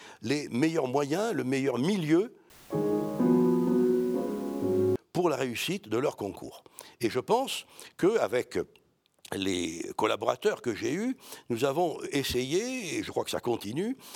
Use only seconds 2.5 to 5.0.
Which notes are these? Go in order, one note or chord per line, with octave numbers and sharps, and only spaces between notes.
D#3 G#3 D#4 G#4 C#5
F3 B3 F#4
F#3 B3 F#4 B4
G#3 C#4 F4 B4
G#2 F#3 C#4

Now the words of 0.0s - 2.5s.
les meilleurs moyens, le meilleur milieu